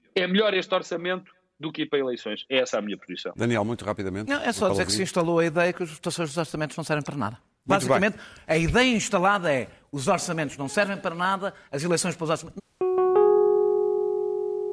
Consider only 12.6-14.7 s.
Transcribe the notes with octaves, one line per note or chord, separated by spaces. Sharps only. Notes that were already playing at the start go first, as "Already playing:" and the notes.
F#4
F#4
G#4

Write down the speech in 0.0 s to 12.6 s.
É melhor este orçamento do que ir para eleições. É essa a minha posição. Daniel, muito rapidamente. Não, é só dizer que se instalou a ideia que as votações dos orçamentos não servem para nada. Muito Basicamente, a ideia instalada é os orçamentos não servem para nada, as eleições para os orçamentos.